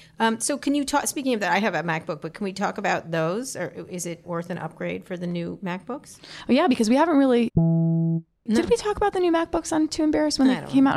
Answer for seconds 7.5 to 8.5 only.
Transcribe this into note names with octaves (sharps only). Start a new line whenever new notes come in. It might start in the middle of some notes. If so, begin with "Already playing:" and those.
E3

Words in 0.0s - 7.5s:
Um, so, can you talk? Speaking of that, I have a MacBook, but can we talk about those? Or is it worth an upgrade for the new MacBooks? Oh, yeah, because we haven't really.